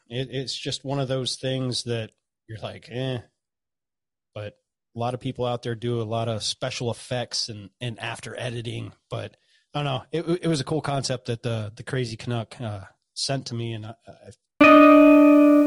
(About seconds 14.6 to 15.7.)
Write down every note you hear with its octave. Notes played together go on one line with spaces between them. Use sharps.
D4 D#5